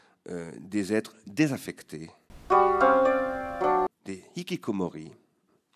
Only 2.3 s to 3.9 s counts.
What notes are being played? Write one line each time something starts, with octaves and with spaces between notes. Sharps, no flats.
G3 F#4
C4 C#4 F5
D5
F#3 D4